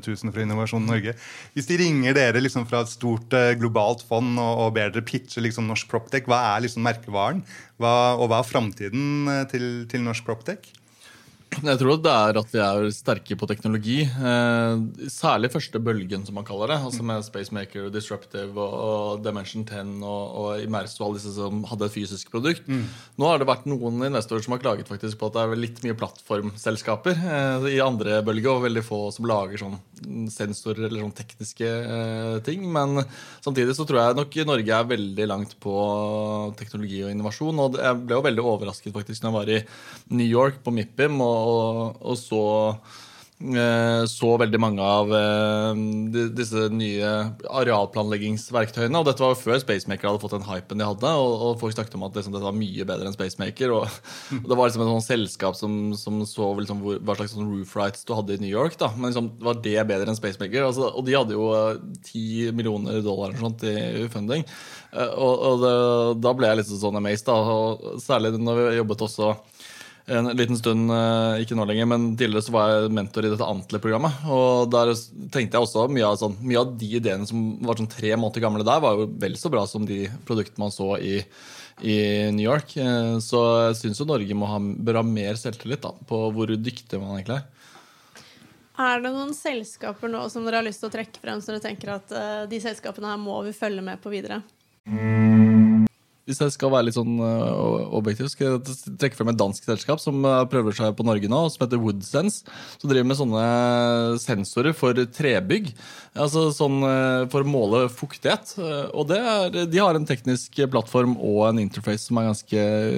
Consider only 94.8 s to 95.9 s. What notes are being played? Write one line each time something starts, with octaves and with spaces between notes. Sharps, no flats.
A2